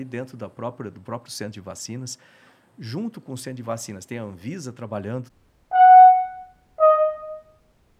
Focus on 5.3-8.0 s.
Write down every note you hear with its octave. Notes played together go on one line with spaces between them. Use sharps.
F#5
D#5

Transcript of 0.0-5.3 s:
dentro da própria, do próprio centro de vacinas. Junto com o centro de vacinas, tem a Anvisa trabalhando